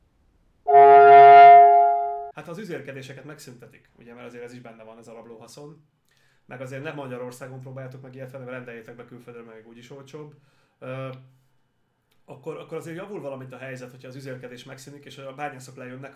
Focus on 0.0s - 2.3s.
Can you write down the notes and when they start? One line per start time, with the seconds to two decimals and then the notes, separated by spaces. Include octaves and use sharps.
0.69 G#4 F5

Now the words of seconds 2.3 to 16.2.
Hát az üzérkedéseket megszüntetik, ugye, mert azért ez is benne van, ez a rablóhaszon. Meg azért nem Magyarországon próbáljátok meg ilyet, hanem rendeljétek be külföldre, meg úgyis olcsóbb. Akkor, akkor azért javul valamit a helyzet, hogyha az üzérkedés megszűnik, és a bányászok lejönnek